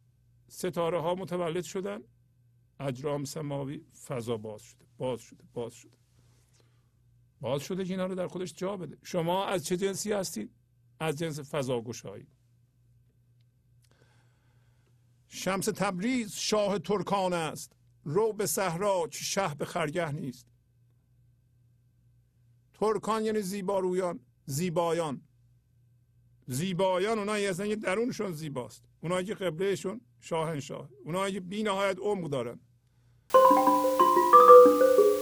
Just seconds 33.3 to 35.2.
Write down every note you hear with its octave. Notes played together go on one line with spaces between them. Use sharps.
C5 C6
B5
D4
G5
D4 B5
C5
F4 C6
F4
B4 D6
D#6
B4 D6
D4
C5
G#4